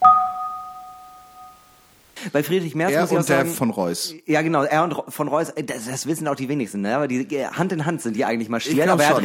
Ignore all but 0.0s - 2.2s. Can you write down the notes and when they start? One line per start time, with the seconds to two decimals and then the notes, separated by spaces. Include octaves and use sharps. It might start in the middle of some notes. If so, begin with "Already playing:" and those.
0.02 F#5 D#6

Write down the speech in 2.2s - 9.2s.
Bei Friedrich Merz Er muss ich und der sagen, von Reus. Ja, genau, er und von Reus, äh, das, das wissen auch die wenigsten, ne? aber die äh, Hand in Hand sind die eigentlich Ich marschiert, aber er hat schon.